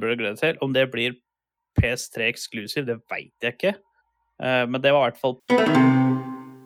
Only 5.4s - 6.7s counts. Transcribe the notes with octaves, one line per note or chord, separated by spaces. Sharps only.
B3
A3
D#3
C3